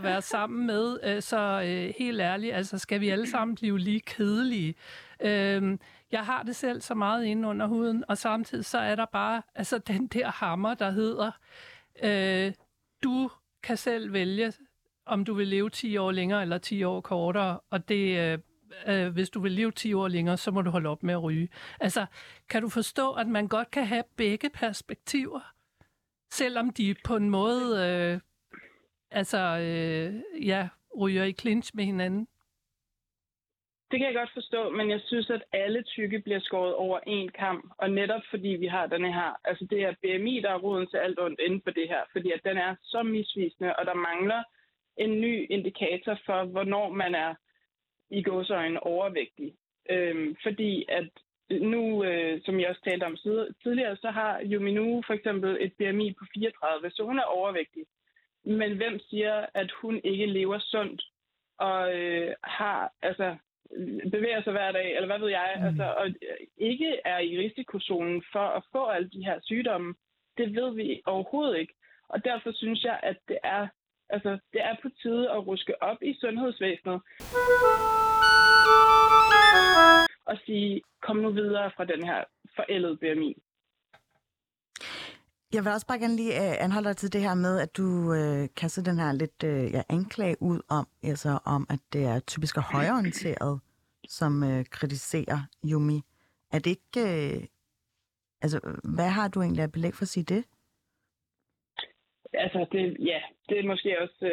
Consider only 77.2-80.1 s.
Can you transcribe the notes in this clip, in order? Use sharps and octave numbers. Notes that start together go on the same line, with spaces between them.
B4
B4
A4
A4
F#6
A4 D6
D6
A4 D6
E6
G#4 G#6
A6
F#4 G#6
E4